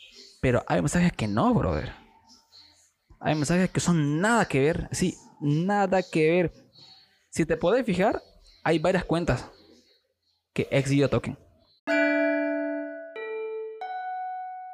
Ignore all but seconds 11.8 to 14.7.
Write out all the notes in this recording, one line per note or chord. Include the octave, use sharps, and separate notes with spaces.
D4 E5 F#6 G#6 D7
A4
F#5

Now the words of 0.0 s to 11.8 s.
Pero hay mensajes que no, brother. Hay mensajes que son nada que ver. Sí, nada que ver. Si te podés fijar, hay varias cuentas que exigió token.